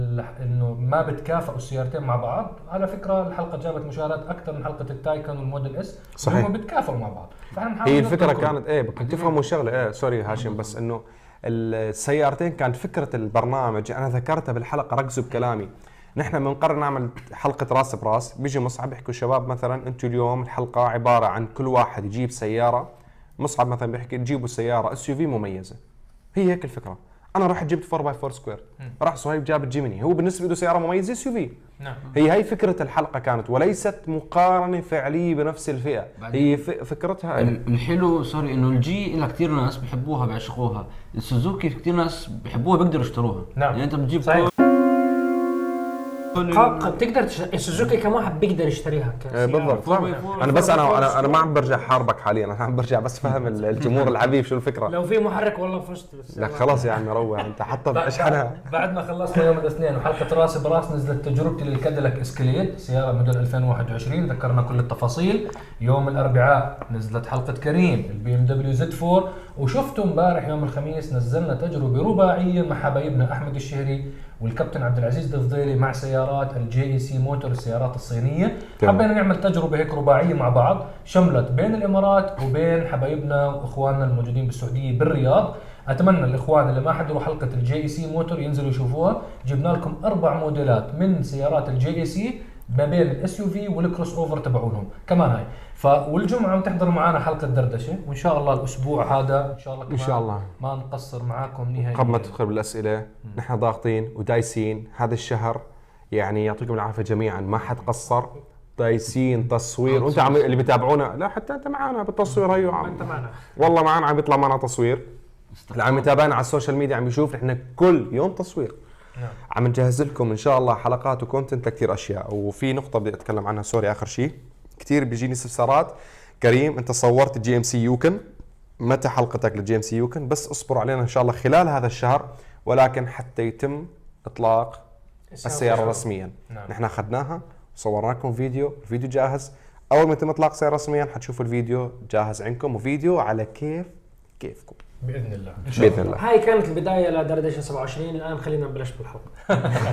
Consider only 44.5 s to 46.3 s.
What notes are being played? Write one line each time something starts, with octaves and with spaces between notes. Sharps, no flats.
C4 C#4 F4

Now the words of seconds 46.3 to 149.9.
كل ق- ق- بتقدر تش... السوزوكي كم واحد بيقدر يشتريها إيه كسيارة. بالضبط. أنا بس أنا أنا أنا ما. عم برجع حاربك حاليا أنا عم برجع بس فهم ال- الجمهور الحبيب شو الفكرة لو في محرك والله فزت بس لك خلاص يا عمي روح أنت حتى اشحنها بعد ما خلصنا يوم الاثنين وحلقة راس براس نزلت تجربتي للكاديلاك اسكليد سيارة موديل 2021 ذكرنا كل التفاصيل. يوم الأربعاء نزلت حلقة كريم ال BMW Z4 وشفتوا امبارح يوم الخميس نزلنا تجربة رباعية مع حبايبنا أحمد الشهري والكابتن عبد العزيز الفضيلي مع سيارات ال GAC Motor السيارات الصينية. تمام. حبينا نعمل تجربة هيك رباعية مع بعض. شملت بين الإمارات وبين حبايبنا وإخواننا الموجودين بالسعودية بالرياض. أتمنى الإخوان اللي ما حضروا حلقة ال GAC Motor ينزلوا يشوفوها. جبنا لكم أربع موديلات من سيارات ال GAC ما بين ال SUV وال crossover تبعونهم. كمان هاي. ف والجمعه بتحضروا معنا حلقة دردشة وإن شاء الله الأسبوع هذا إن شاء الله كمان إن شاء الله. ما نقصر معاكم نهائيا. قبل ما تدخل بالأسئلة. نحن ضاغطين ودايسين. هذا الشهر يعني يعطيكم العافية جميعا. ما حد قصر. دايسين تصوير. وأنت عم اللي بتابعونا لا حتى أنت معنا بالتصوير. هيو عم أنت معنا. والله معنا عم بيطلع معنا تصوير. اللي عم يتابعنا على ال social media عم يشوف نحن كل يوم تصوير. نعم. عم نجهز لكم إن شاء الله حلقات و content لكثير أشياء. وفي نقطة بدي أتكلم عنها sorry آخر شيء. كثير بيجيني استفسارات. كريم أنت صورت GMC Yukon. متى حلقتك لل GMC Yukon؟ بس اصبروا علينا إن شاء الله خلال هذا الشهر ولكن حتى يتم إطلاق السيارة رسميا. نعم. نحن أخذناها وصورنا لكم فيديو. الفيديو جاهز. أول ما يتم إطلاق السيارة رسميا حتشوفوا الفيديو جاهز عندكم. وفيديو على كيف كيفكم. بإذن الله. إن شاء بإذن الله. هاي كانت البداية لدردشه 27 الآن خلينا نبلش بالحلقة.